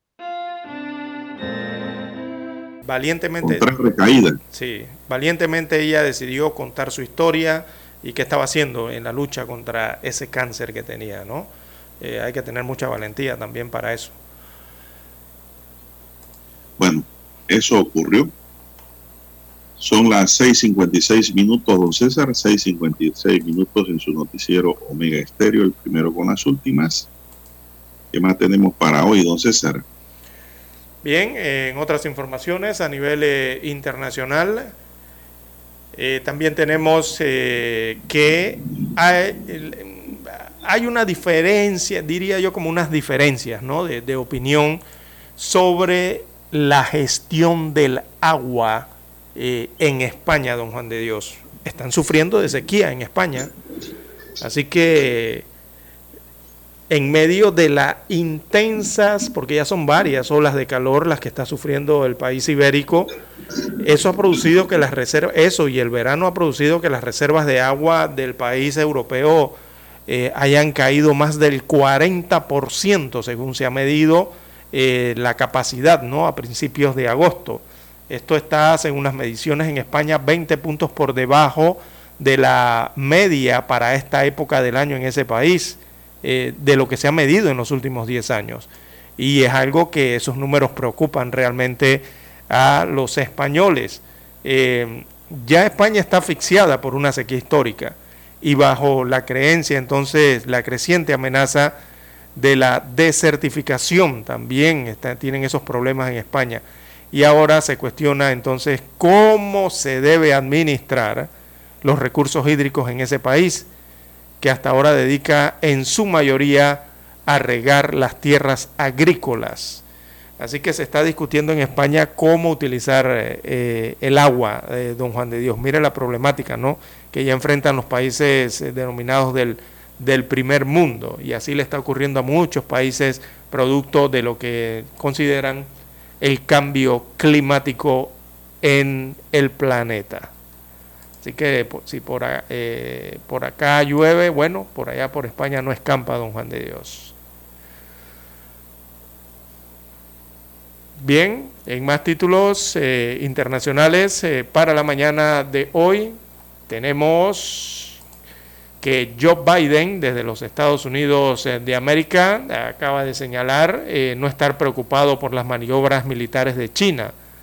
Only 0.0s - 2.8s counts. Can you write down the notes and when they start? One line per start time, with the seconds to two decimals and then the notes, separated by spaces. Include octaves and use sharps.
0.19 F4
0.66 C3 D4
1.37 F2 A#2 G#3 C4 A5 A#6
2.14 C4 E4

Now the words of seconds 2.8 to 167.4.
valientemente. Con tres recaídas. Sí, valientemente ella decidió contar su historia y qué estaba haciendo en la lucha contra ese cáncer que tenía, ¿no? Eh, hay que tener mucha valentía también para eso. Bueno, eso ocurrió son las 6.56 minutos, don César, 6.56 minutos en su noticiero Omega Estéreo, el primero con las últimas. ¿Qué más tenemos para hoy, don César? Bien, en otras informaciones a nivel eh, internacional, eh, también tenemos eh, que hay, una diferencia, diría yo como unas diferencias ¿no? de opinión sobre la gestión del agua eh, en España, don Juan de Dios. Están sufriendo de sequía en España. Así que en medio de las intensas, porque ya son varias olas de calor las que está sufriendo el país ibérico, eso ha producido que las reservas, eso y el verano ha producido que las reservas de agua del país europeo eh, hayan caído más del 40%, según se ha medido eh, la capacidad, ¿no? A principios de agosto. Esto está, según las mediciones en España, 20 puntos por debajo de la media para esta época del año en ese país, eh, de lo que se ha medido en los últimos 10 años. Y es algo que esos números preocupan realmente a los españoles. Eh, ya España está asfixiada por una sequía histórica y bajo la creencia, entonces, la creciente amenaza de la desertificación también tienen esos problemas en España y ahora se cuestiona entonces cómo se debe administrar los recursos hídricos en ese país, que hasta ahora dedica en su mayoría a regar las tierras agrícolas. Así que se está discutiendo en España cómo utilizar eh, el agua, de don Juan de Dios. Mire la problemática ¿no? que ya enfrentan los países eh, denominados del, del primer mundo. Y así le está ocurriendo a muchos países producto de lo que consideran el cambio climático en el planeta. Así que si por, eh, por acá llueve, bueno, por allá por España no escampa, don Juan de Dios. Bien, en más títulos eh, internacionales eh, para la mañana de hoy tenemos que Joe Biden, desde los Estados Unidos eh, de América, acaba de señalar eh, no estar preocupado por las maniobras militares de China,